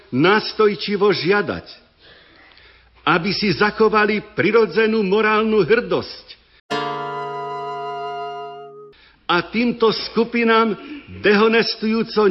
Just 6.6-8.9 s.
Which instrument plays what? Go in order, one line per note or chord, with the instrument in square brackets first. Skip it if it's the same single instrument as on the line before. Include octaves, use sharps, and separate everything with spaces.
[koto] D3 A#3 F4 [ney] G#4 [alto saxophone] F5 [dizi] B5